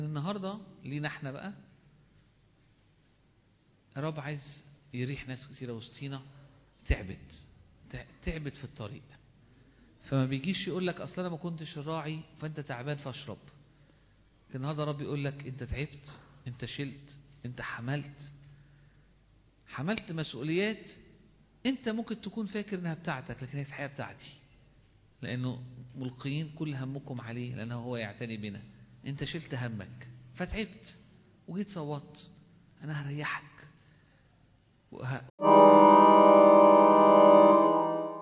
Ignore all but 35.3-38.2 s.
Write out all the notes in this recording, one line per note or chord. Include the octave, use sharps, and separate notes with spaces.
E3 G3 G#3 D#4 D5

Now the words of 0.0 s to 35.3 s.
النهاردة لينا إحنا بقى الرب عايز يريح ناس كتيرة وسطينا تعبت تع- تعبت في الطريق. فما بيجيش يقول لك أصل أنا ما كنتش الراعي فأنت تعبان فاشرب. لكن النهارده الرب يقول لك أنت تعبت أنت شلت أنت حملت. حملت مسؤوليات أنت ممكن تكون فاكر إنها بتاعتك لكن هي الحقيقة بتاعتي. لأنه ملقيين كل همكم عليه لأنه هو يعتني بنا. أنت شلت همك فتعبت وجيت صوت. أنا هريحك. وه